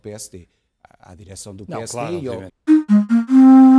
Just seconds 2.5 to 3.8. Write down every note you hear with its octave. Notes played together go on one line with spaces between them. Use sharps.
D#4
G#3
A#3
C4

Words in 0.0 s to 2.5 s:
PSD, à, à direção do não, PSD claro, e, ao,